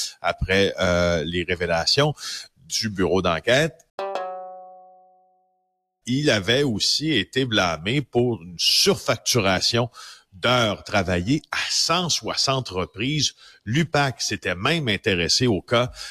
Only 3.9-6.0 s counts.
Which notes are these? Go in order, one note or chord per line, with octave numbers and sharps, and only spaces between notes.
G3
F#3